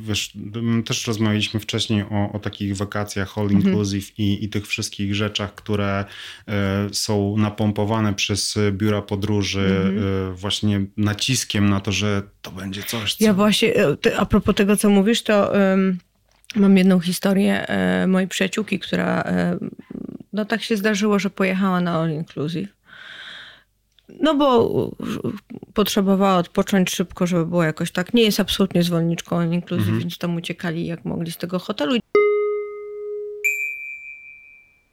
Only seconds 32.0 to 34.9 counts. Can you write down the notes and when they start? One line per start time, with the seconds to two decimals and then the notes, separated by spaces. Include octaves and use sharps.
32.15 G#4
33.44 D7 D#7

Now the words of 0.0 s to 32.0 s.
Wiesz, m, też rozmawialiśmy wcześniej o, o takich wakacjach all inclusive i, i tych wszystkich rzeczach, które e, są napompowane przez biura podróży e, właśnie naciskiem na to, że to będzie coś, co... Ja właśnie, e, a propos tego, co mówisz, to ym, mam jedną historię e, mojej przyjaciółki, która, e, no tak się zdarzyło, że pojechała na All Inclusive. No bo potrzebowała odpocząć szybko, żeby było jakoś tak. Nie jest absolutnie zwolenniczką All Inclusive, więc tam uciekali jak mogli z tego hotelu i